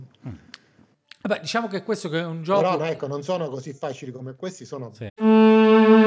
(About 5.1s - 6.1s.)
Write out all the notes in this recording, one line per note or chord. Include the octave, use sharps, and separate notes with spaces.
A3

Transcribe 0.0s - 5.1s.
mm. Vabbè, diciamo che questo che è un gioco però ecco, non sono così facili come questi sono sì.